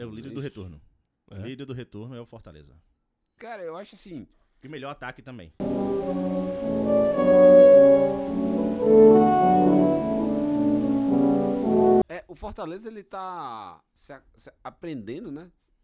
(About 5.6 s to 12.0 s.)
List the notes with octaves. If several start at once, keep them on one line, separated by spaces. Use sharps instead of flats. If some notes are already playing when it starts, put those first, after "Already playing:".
Already playing: E2 B2 G3 C#4
G4
G2 F#3 C#4 C#5
C#5
E2 B2 A3 C#4
D5
G2 F#3 B3 C#5
C#3 G3 C#4
C#5
G2 F#3 A3 C#4
B4
E2 D3 A3 A4
F#4
G2 D3 F#3 B3
E4
E2 D3 A3 C#4
D4
B2 A3 C#4
C#4
C#3 G3 B3
E2 B2 A3 F#4